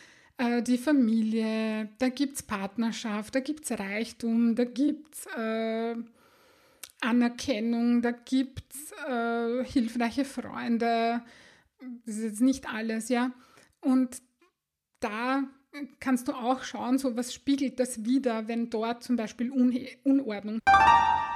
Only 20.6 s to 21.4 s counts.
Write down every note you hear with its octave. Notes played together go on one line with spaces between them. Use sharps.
G5
D6
A5
A#5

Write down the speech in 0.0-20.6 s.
äh, die Familie, da gibt es Partnerschaft, da gibt es Reichtum, da gibt es äh, Anerkennung, da gibt's äh, hilfreiche Freunde, das ist jetzt nicht alles, ja. Und da kannst du auch schauen, so was spiegelt das wieder, wenn dort zum Beispiel Un Unordnung